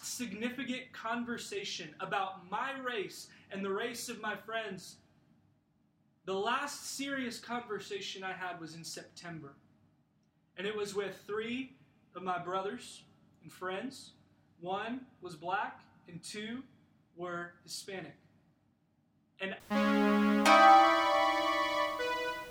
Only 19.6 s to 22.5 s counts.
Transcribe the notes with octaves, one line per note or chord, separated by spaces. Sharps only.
G#3 C#4
D#4 E4 D5 G5 B5 C#6
B4